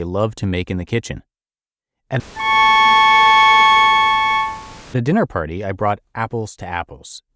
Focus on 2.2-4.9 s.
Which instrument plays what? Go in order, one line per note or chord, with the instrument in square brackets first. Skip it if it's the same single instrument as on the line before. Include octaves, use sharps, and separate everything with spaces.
[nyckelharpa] A5 C#6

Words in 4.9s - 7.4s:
a dinner party, I brought apples to apples.